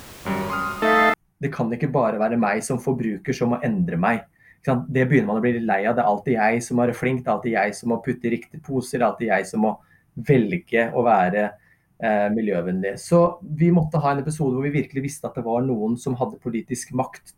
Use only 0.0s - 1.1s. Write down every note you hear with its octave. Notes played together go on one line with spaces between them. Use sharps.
G#1 F#2 G3
C6 D#6 F6
A3 D#4 A4 E5 F5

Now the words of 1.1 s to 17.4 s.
Det kan ikke bare være meg som forbruker som må endre meg. Det begynner man å bli lei av. Det er alltid jeg som være flink, det er alltid jeg som må putte i riktige poser, det er alltid jeg som må velge å være eh, miljøvennlig. Så vi måtte ha en episode hvor vi virkelig visste at det var noen som hadde politisk makt